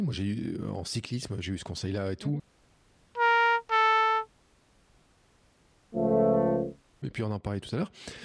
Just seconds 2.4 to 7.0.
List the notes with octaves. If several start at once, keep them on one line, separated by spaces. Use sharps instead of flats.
A#4
A4
C#2 F3 A3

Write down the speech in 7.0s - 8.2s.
Et puis on en parlait tout à l'heure.